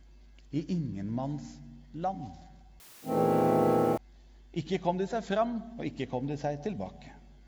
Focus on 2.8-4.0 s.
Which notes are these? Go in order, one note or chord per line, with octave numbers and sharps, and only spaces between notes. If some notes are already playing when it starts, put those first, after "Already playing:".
E2 A#2 D#3 E3 A3 C4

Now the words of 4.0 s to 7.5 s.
Ikke kom de seg fram, og ikke kom de seg tilbake.